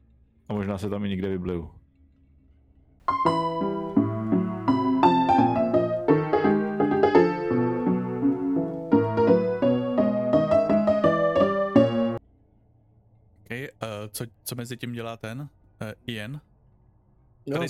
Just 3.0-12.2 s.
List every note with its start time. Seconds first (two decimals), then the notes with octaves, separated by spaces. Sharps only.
3.08 C6
3.25 E3 B5
3.61 G3
3.97 A2
4.32 F#3
4.68 C3 B5
5.03 F3 A5
5.29 G5
5.38 A#2 G#5
5.56 E5
5.73 F3 D#5
6.08 D#3 A4
6.33 G#4
6.44 G#3 G4
6.80 D3 G#4
6.91 G4
7.03 G#4
7.15 F3 A4
7.51 B2
7.86 F#3
8.22 C#3
8.56 E3
8.92 A2 A#4
9.17 A#4
9.27 F#3 B4
9.62 B2 C#5
9.98 G#3 D#5
10.33 D#3 D#5
10.51 E5
10.69 G#3 E5
10.87 D#5
11.04 E3 D5
11.36 C#5
11.40 G3 D5
11.75 A#2 C#5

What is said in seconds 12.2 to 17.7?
Okay, uh, co, co mezi tím dělá ten? uh, Ian. No, tady,